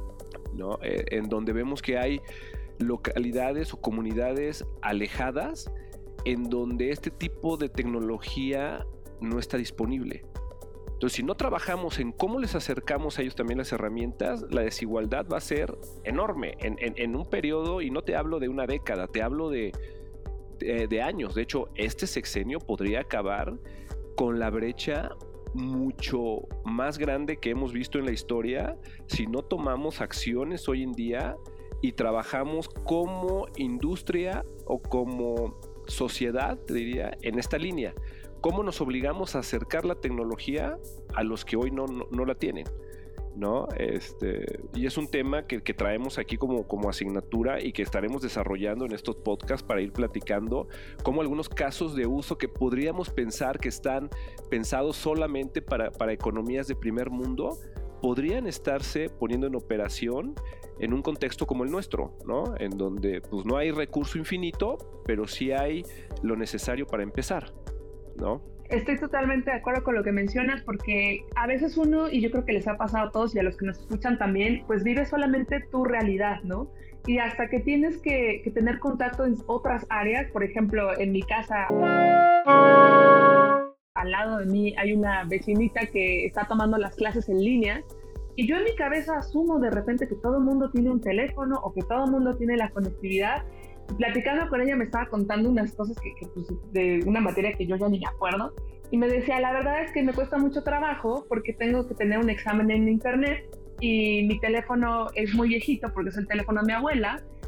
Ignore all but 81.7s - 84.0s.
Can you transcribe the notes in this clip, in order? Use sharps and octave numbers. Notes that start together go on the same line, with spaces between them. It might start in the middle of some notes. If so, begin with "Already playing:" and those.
Already playing: C#3 F3 G#3
F4 F5
C3 D#3 G#3 C#4 C#5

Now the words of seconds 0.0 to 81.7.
¿no? Eh, en donde vemos que hay localidades o comunidades alejadas en donde este tipo de tecnología no está disponible. Entonces, si no trabajamos en cómo les acercamos a ellos también las herramientas, la desigualdad va a ser enorme en, un periodo, y no te hablo de una década, te hablo de, de, años. De hecho, este sexenio podría acabar con la brecha mucho más grande que hemos visto en la historia si no tomamos acciones hoy en día y trabajamos como industria o como sociedad, te diría, en esta línea cómo nos obligamos a acercar la tecnología a los que hoy no, la tienen. ¿no? Este, y es un tema que, traemos aquí como, como, asignatura y que estaremos desarrollando en estos podcasts para ir platicando como algunos casos de uso que podríamos pensar que están pensados solamente para, para economías de primer mundo, podrían estarse poniendo en operación en un contexto como el nuestro, ¿no? En donde pues no hay recurso infinito, pero sí hay lo necesario para empezar. Estoy totalmente de acuerdo con lo que mencionas porque a veces uno, y yo creo que les ha pasado a todos y a los que nos escuchan también, pues vive solamente tu realidad, ¿no? Y hasta que tienes que, tener contacto en otras áreas, por ejemplo, en mi casa